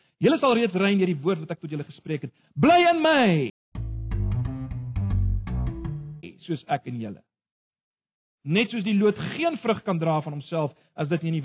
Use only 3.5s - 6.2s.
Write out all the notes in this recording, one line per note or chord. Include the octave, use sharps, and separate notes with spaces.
A1
G1
B2
C3
B2
G2
F#1
B1
E4
D3